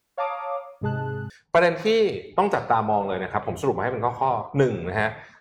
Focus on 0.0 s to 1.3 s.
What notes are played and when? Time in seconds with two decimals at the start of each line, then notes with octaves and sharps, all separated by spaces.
0.17 C#5 F5 A5 A#5 D6 D#6
0.81 G#2 C3 G#3 G#4 A5 F#6